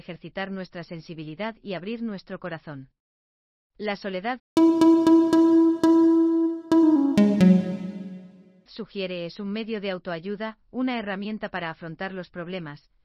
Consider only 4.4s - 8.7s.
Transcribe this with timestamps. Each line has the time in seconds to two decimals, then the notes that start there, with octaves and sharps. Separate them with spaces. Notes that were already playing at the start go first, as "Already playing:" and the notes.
4.57 E4
4.81 E4
5.07 E4
5.33 E4
5.83 E4
6.72 E4
6.83 D#4
6.96 C#4
7.17 G#3
7.40 F#3